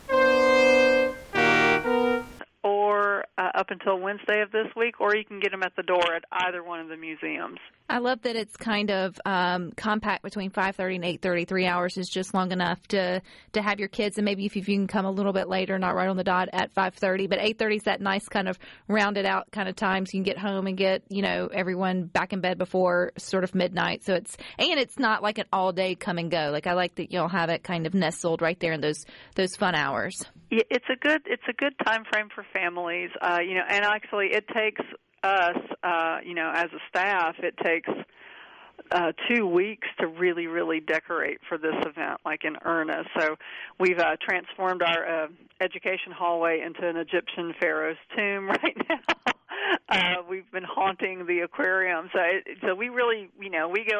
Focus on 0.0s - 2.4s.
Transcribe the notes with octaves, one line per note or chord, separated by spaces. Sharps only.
B3 D4 C5
A#2 D#3 A#3 F#4 G4
B3 A#4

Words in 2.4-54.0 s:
or uh, up until Wednesday of this week, or you can get them at the door at either one of the museums. I love that it's kind of um, compact between 5:30 and 8:30. Three hours is just long enough to to have your kids, and maybe if you can come a little bit later, not right on the dot at 5:30, but 8:30 is that nice kind of rounded out kind of time, so you can get home and get you know everyone back in bed before sort of midnight. So it's and it's not like an all day come and go. Like I like that you'll have it kind of nestled right there in those those fun hours. Yeah, it's a good it's a good time frame for families. Uh, you know, and actually, it takes us, uh, you know, as a staff, it takes uh, two weeks to really, really decorate for this event, like in earnest. So we've uh, transformed our uh, education hallway into an Egyptian pharaoh's tomb right now. Uh, we've been haunting the aquarium, so it, so we really, you know, we go